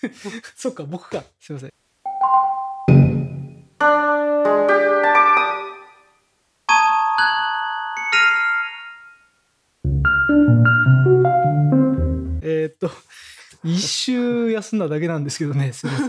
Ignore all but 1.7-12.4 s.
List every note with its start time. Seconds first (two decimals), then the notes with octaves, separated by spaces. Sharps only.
2.06 G5
2.21 G5 C6
2.34 G5
2.88 F#1 D#7
3.80 D4
4.45 G#3
4.68 G4
5.03 A5
5.15 D6
5.37 D#6
6.69 A5 A#5 C#6 D#6 G#6 D#7
7.18 A#5 F#6 G#6 F#7
7.97 C#7
8.12 F6 A#6 C7 D#7 F7
9.85 C#2
10.05 F6
10.29 D4
10.48 A#2
10.65 F6
10.86 C3
11.06 F#4
11.25 F5
11.44 D3
11.72 C4
11.98 D#2